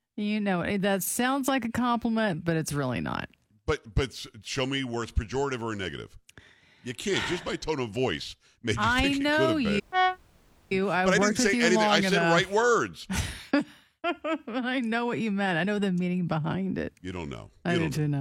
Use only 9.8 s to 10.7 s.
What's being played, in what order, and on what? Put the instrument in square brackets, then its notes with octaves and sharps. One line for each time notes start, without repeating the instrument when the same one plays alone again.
[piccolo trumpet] F#4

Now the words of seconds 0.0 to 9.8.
You know, that sounds like a compliment, but it's really not. But but show me where it's pejorative or negative. You can't just by tone of voice make you I know could have been.